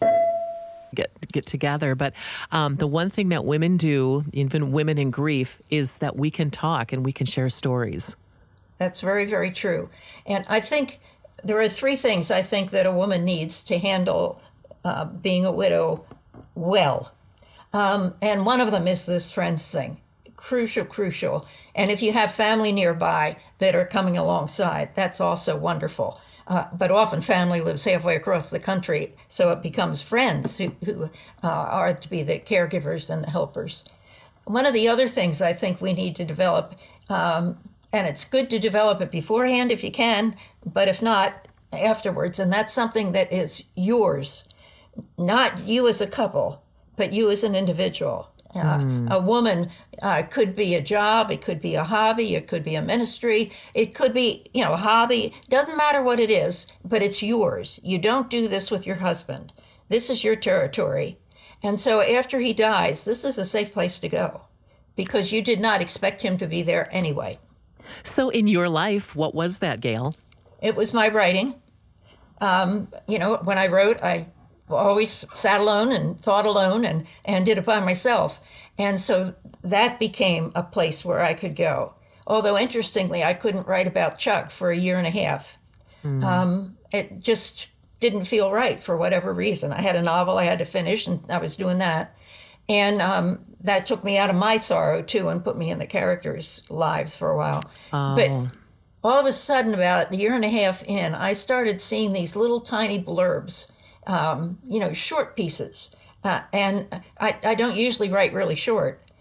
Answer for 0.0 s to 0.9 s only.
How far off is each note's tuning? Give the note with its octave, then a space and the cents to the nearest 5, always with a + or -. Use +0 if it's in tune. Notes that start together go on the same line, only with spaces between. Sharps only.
E5 +40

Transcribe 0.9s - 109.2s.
get get together. But um, the one thing that women do, even women in grief, is that we can talk and we can share stories. That's very, very true. And I think there are three things I think that a woman needs to handle uh, being a widow well. Um, and one of them is this friends thing. Crucial, crucial. And if you have family nearby that are coming alongside, that's also wonderful. Uh, but often family lives halfway across the country, so it becomes friends who, who uh, are to be the caregivers and the helpers. One of the other things I think we need to develop um, and it's good to develop it beforehand if you can, but if not, afterwards. And that's something that is yours, not you as a couple, but you as an individual. Uh, mm. A woman uh, could be a job, it could be a hobby, it could be a ministry, it could be, you know, a hobby. Doesn't matter what it is, but it's yours. You don't do this with your husband. This is your territory. And so after he dies, this is a safe place to go because you did not expect him to be there anyway. So, in your life, what was that, Gayle? It was my writing. Um, you know, when I wrote, I always sat alone and thought alone and, and did it by myself. And so that became a place where I could go. Although, interestingly, I couldn't write about Chuck for a year and a half. Mm. Um, it just didn't feel right for whatever reason. I had a novel I had to finish, and I was doing that. And um, that took me out of my sorrow too and put me in the characters' lives for a while. Oh. But all of a sudden, about a year and a half in, I started seeing these little tiny blurbs, um, you know, short pieces. Uh, and I, I don't usually write really short.